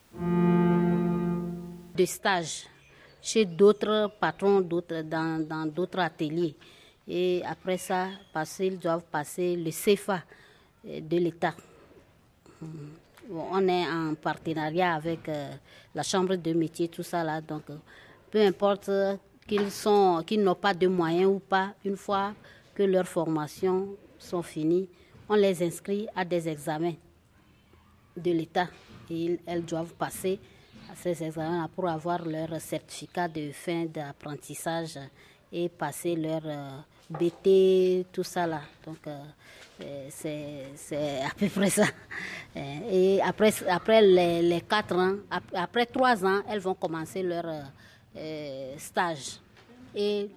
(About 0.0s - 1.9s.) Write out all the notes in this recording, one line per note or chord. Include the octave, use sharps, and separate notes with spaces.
D2 F3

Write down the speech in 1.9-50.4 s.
de stage chez d'autres patrons d'autres, dans d'autres ateliers. Et après ça, passer, ils doivent passer le CFA de l'État. on est en partenariat avec la chambre de métier, tout ça là. Donc, peu importe qu'ils sont, qu'ils n'ont pas de moyens ou pas, une fois que leurs formations sont finies, on les inscrit à des examens de l'État elles doivent passer ces examens pour avoir leur certificat de fin d'apprentissage et passer leur euh, BT, tout ça là. Donc euh, euh, c'est à peu près ça. Et après, après les, les quatre ans, après trois ans, elles vont commencer leur stage. Et